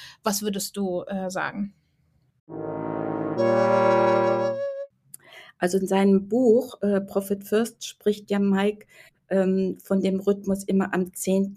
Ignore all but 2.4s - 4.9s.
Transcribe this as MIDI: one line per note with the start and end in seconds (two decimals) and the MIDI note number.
2.51 3.37 33
2.51 3.37 51
3.37 4.54 46
3.37 4.50 55
3.37 4.81 73